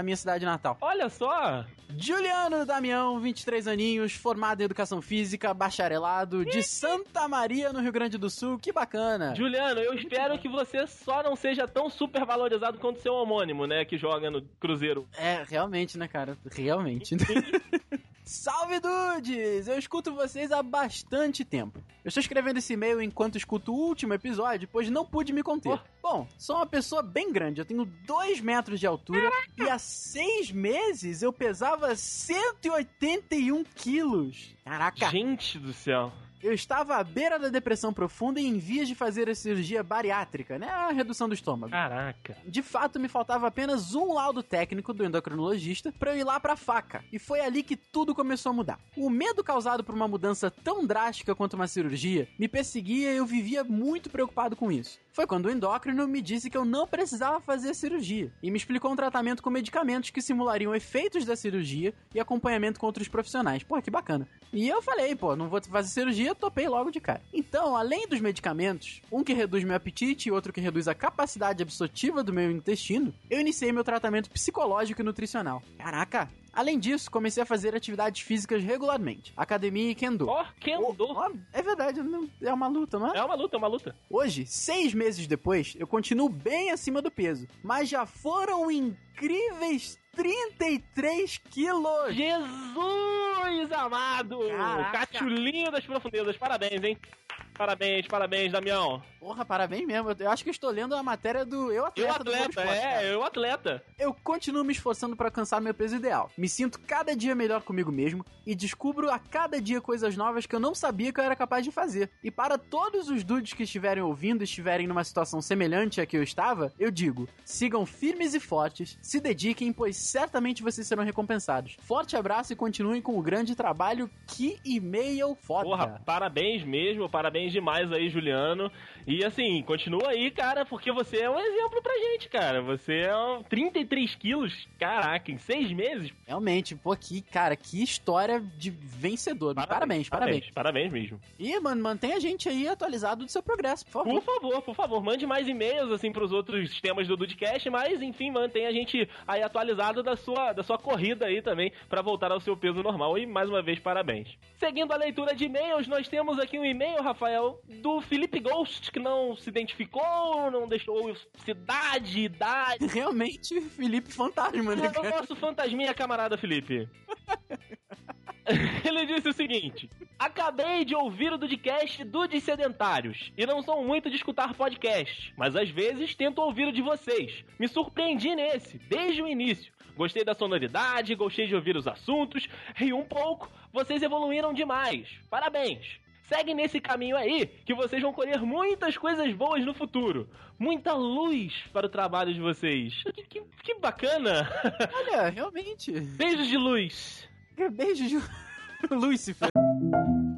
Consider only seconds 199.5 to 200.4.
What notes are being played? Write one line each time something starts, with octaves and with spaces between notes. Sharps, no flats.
C3 E5
E3
F5
E2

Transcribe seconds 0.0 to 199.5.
minha cidade natal. Olha só, Juliano Damião, 23 aninhos, formado em Educação Física, bacharelado, de Santa Maria, no Rio Grande do Sul. Que bacana! Juliano, eu espero que você só não seja tão super valorizado quanto seu homônimo, né? Que joga no Cruzeiro. É, realmente, né, cara? Realmente. Salve, dudes! Eu escuto vocês há bastante tempo. Eu estou escrevendo esse e-mail enquanto escuto o último episódio, pois não pude me conter. Oh. Bom, sou uma pessoa bem grande, eu tenho 2 metros de altura e há seis meses eu pesava 181 quilos. Caraca! Gente do céu. Eu estava à beira da depressão profunda e em vias de fazer a cirurgia bariátrica, né? A redução do estômago. Caraca. De fato, me faltava apenas um laudo técnico do endocrinologista para eu ir lá pra faca. E foi ali que tudo começou a mudar. O medo causado por uma mudança tão drástica quanto uma cirurgia me perseguia e eu vivia muito preocupado com isso. Foi quando o endócrino me disse que eu não precisava fazer a cirurgia e me explicou um tratamento com medicamentos que simulariam efeitos da cirurgia e acompanhamento com outros profissionais. Pô, que bacana. E eu falei, pô, não vou fazer cirurgia, topei logo de cara. Então, além dos medicamentos, um que reduz meu apetite e outro que reduz a capacidade absortiva do meu intestino, eu iniciei meu tratamento psicológico e nutricional. Caraca! Além disso, comecei a fazer atividades físicas regularmente. Academia e kendo. Ó, Kendo. Ó, é verdade, é uma luta, não é? É uma luta, é uma luta. Hoje, seis meses depois, eu continuo bem acima do peso, mas já foram incríveis 33 quilos! Jesus amado! Caraca. Cachulinho das profundezas. Parabéns, hein? Parabéns, parabéns, Damião. Porra, parabéns mesmo. Eu acho que estou lendo a matéria do Eu Atleta. Eu atleta, Esporte, cara. é, eu atleta. Eu continuo me esforçando para alcançar meu peso ideal. Me sinto cada dia melhor comigo mesmo e descubro a cada dia coisas novas que eu não sabia que eu era capaz de fazer. E para todos os dudes que estiverem ouvindo e estiverem numa situação semelhante à que eu estava, eu digo: sigam firmes e fortes, se dediquem, pois certamente vocês serão recompensados. Forte abraço e continuem com o grande trabalho. Que e-mail foda! Porra, parabéns mesmo, parabéns demais aí, Juliano. E assim, continua aí, cara, porque você é um exemplo pra gente, cara. Você é um 33 quilos, caraca, em seis meses. Realmente, pô, que, cara, que história de vencedor. Parabéns, parabéns. Parabéns mesmo. E, mano, mantenha a gente aí atualizado do seu progresso, por favor. Por favor, por favor, mande mais e-mails assim pros outros temas do Dudcast, mas enfim, mantenha a gente aí atualizado da sua, da sua corrida aí também pra voltar ao seu peso normal. E mais uma vez, parabéns. Seguindo a leitura de e-mails, nós temos aqui um e-mail, Rafael, do Felipe Ghost, que não se identificou, não deixou cidade, idade. Realmente, Felipe Fantasma, né, É o cara? nosso fantasminha camarada Felipe. Ele disse o seguinte: Acabei de ouvir o Dudcast Dudes Sedentários e não sou muito de escutar podcast, mas às vezes tento ouvir o de vocês. Me surpreendi nesse, desde o início. Gostei da sonoridade, gostei de ouvir os assuntos, ri um pouco, vocês evoluíram demais. Parabéns! Segue nesse caminho aí, que vocês vão colher muitas coisas boas no futuro. Muita luz para o trabalho de vocês. Que, que- que bacana! Olha, realmente. Beijos de luz! Beijo de Lúcifer.